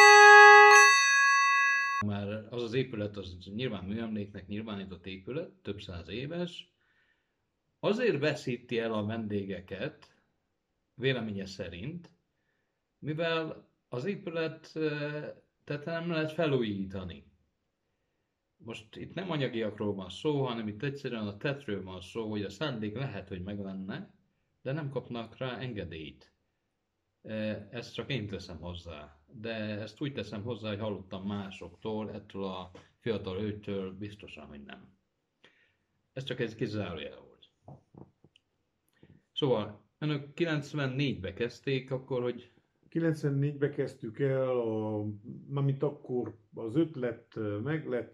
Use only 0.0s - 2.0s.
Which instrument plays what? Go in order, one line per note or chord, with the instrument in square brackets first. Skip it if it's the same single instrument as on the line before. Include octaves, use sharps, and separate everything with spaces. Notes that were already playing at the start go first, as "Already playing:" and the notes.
Already playing: [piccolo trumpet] G#4 [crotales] C#6 G#6 B6 E7
[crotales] C#6 G#6 B6 E7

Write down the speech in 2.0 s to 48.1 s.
már az az épület, az nyilván műemléknek nyilvánított épület, több száz éves, azért veszíti el a vendégeket, véleménye szerint, mivel az épület tehát nem lehet felújítani. Most itt nem anyagiakról van szó, hanem itt egyszerűen a tetről van szó, hogy a szándék lehet, hogy meg lenne, de nem kapnak rá engedélyt. Ezt csak én teszem hozzá. De ezt úgy teszem hozzá, hogy hallottam másoktól, ettől a fiatal őtől biztosan, hogy nem. Ez csak egy kizárójel. Szóval, önök 94-be kezdték akkor, hogy 94-be kezdtük el, a, amit akkor az ötlet meg lett,